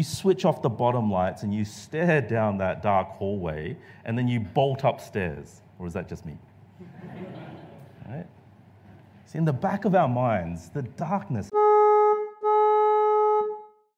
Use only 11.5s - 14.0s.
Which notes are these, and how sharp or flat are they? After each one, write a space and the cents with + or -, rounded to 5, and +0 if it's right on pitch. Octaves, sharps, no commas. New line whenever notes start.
G#4 +25
G#4 +40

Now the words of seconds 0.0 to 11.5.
switch off the bottom lights and you stare down that dark hallway and then you bolt upstairs. Or is that just me? right? See, in the back of our minds, the darkness